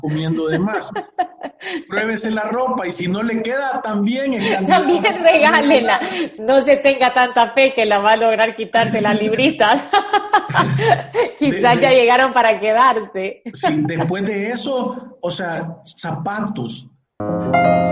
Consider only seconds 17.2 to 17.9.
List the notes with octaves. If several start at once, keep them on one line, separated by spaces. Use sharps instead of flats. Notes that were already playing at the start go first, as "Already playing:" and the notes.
Already playing: G#2
F2
C3
F5
F2 D#5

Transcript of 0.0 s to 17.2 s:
comiendo de más. Pruébese la ropa y si no le queda, también También regálela. No se tenga tanta fe que la va a lograr quitarse las libritas. Quizás ya llegaron para quedarse. Sí, después de eso, o sea, zapatos,